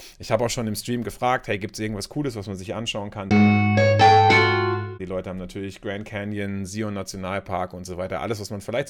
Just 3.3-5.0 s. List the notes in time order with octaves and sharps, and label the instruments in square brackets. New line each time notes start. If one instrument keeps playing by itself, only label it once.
[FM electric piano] G#2 [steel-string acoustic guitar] F#4
[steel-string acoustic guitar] C#5
A4 G5
F4 F#4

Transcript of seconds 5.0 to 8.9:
Die Leute haben natürlich Grand Canyon, Zion Nationalpark und so weiter, alles, was man vielleicht